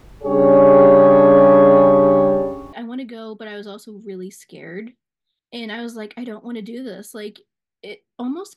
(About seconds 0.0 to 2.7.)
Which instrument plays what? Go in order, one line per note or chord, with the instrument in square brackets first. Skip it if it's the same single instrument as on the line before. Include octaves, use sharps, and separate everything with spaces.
[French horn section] C#3 G3 D4 G4 G#4 C#5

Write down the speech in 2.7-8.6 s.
I want to go, but I was also really scared. And I was like, I don't want to do this. Like, it almost